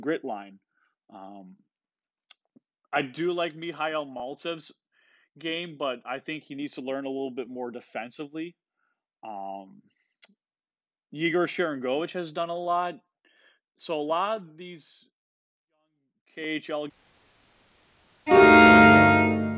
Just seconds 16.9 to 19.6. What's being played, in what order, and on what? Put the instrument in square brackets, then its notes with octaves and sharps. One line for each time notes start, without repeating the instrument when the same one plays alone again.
[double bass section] D2 G2 A3 [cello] D#4 [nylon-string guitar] F#4 G4 A#4 [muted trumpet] F5